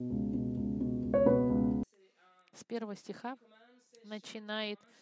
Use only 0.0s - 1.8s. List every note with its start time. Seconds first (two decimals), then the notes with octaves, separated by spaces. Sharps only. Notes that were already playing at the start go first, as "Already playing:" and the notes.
Already playing: B2
0.10 C#2
0.34 B2
0.57 C#2
0.81 B2
1.03 C#2
1.14 C#5
1.26 B2 B3 B4
1.50 C#2